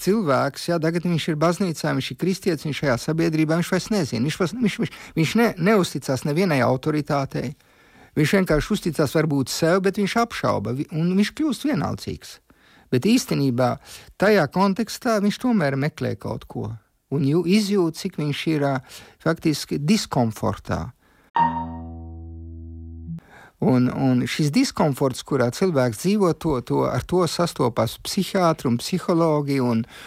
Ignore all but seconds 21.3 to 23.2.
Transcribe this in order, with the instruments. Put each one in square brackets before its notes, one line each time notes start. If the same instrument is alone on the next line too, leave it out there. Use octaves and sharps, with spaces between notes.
[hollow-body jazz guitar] E2 A#5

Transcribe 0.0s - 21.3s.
cilvēks, ja tagad viņš ir baznīcā, viņš ir kristietis, viņš šajā sabiedrībā, viņš vairs nezina, viņš, viņš, viņš, viņš ne, neusticās nevienai autoritātei. Viņš vienkārši uzticās varbūt sev, bet viņš apšauba un viņš kļūst vienalcīgs. Bet īstenībā tajā kontekstā viņš tomēr meklē kaut ko un izjūt, cik viņš ir faktiski diskomfortā.